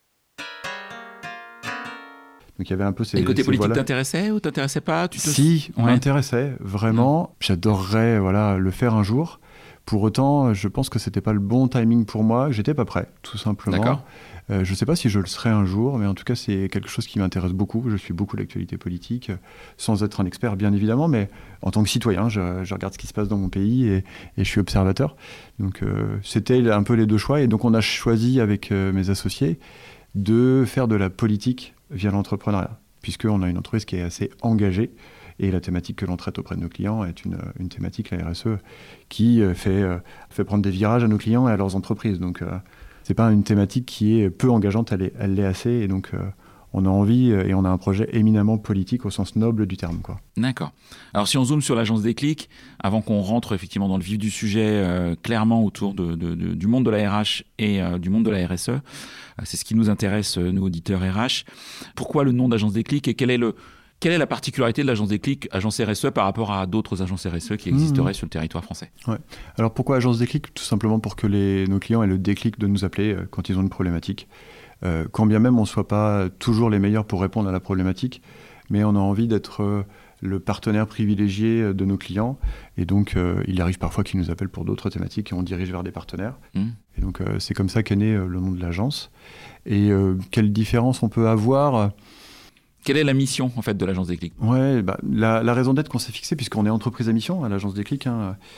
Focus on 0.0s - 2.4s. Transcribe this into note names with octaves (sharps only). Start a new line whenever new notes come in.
A#4 B4 D5 E5 G#5
G3 F#4 G#4 C#5 D#5 E5
A#3
A#3 F4
A#3 B3 C#4 A4 D5 D#5
A4 A#4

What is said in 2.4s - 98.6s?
Donc il y avait un peu ces. Et côté politique t'intéressait ou t'intéressait pas? Tu te... Si, m'intéressait vraiment. Mmh. J'adorerais voilà le faire un jour. Pour autant, je pense que c'était pas le bon timing pour moi. J'étais pas prêt, tout simplement. Euh, je ne sais pas si je le serai un jour, mais en tout cas, c'est quelque chose qui m'intéresse beaucoup. Je suis beaucoup l'actualité politique, sans être un expert, bien évidemment, mais en tant que citoyen, je, regarde ce qui se passe dans mon pays et, je suis observateur. Donc, euh, c'était un peu les deux choix. Et donc, on a choisi avec euh, mes associés de faire de la politique via l'entrepreneuriat, puisqu'on a une entreprise qui est assez engagée. Et la thématique que l'on traite auprès de nos clients est une, thématique, la RSE, qui euh, fait, euh, fait prendre des virages à nos clients et à leurs entreprises. Donc, euh, c'est pas une thématique qui est peu engageante, elle, elle l'est assez. Et donc, on a envie et on a un projet éminemment politique au sens noble du terme. Quoi. D'accord. Alors si on zoome sur l'agence des clics, avant qu'on rentre effectivement dans le vif du sujet clairement autour de, du monde de la RH et du monde de la RSE, c'est ce qui nous intéresse, nous auditeurs RH. Pourquoi le nom d'agence des clics et quel est le, quelle est la particularité de l'agence des clics, agence RSE, par rapport à d'autres agences RSE qui existeraient mmh. sur le territoire français? Ouais. Alors pourquoi agence des clics? Tout simplement pour que les, nos clients aient le déclic de nous appeler euh, quand ils ont une problématique. Euh, quand bien même on ne soit pas toujours les meilleurs pour répondre à la problématique, mais on a envie d'être euh, le partenaire privilégié de nos clients. Et donc, il arrive parfois qu'ils nous appellent pour d'autres thématiques et on dirige vers des partenaires. Mmh. Et donc, c'est comme ça qu'est né le nom de l'agence. Et quelle différence on peut avoir quelle est la mission en fait de l'agence des clics? Ouais, bah, la, raison d'être qu'on s'est fixé, puisqu'on est entreprise à mission à l'agence des clics, hein,